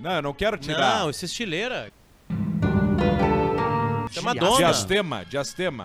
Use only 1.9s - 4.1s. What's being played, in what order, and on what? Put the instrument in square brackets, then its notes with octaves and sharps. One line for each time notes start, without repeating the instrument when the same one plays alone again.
[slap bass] G#2 E3 G3
[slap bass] E1 C#2 D#3 [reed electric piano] F#2 F#3 G3 [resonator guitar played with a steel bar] D4
[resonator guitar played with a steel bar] F4 B4
[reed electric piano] D4 [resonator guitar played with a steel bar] G4 A4
[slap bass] A2 D3 [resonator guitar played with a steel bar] A#3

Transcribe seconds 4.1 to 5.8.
Isso é. Madonna. Diastema, diastema.